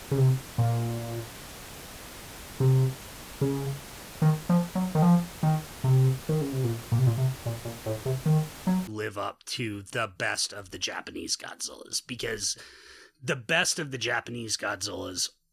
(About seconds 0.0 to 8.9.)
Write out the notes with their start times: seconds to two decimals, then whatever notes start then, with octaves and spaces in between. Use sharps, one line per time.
0.11 C#3
0.18 C3
0.58 A#2
2.60 C3
3.41 C#3
4.22 D#3
4.49 F3
4.75 F#3
4.95 D#3
5.02 F3
5.43 D#3
5.84 C3
6.29 D#3
6.41 C#3
6.52 C3
6.64 A#2
6.92 A#2
6.98 C3
7.07 A#2
7.18 C3
7.46 A#2
7.65 A#2
7.86 A2
8.05 C3
8.26 D#3
8.67 F#3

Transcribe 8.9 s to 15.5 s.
live up to the best of the Japanese Godzillas because the best of the Japanese Godzillas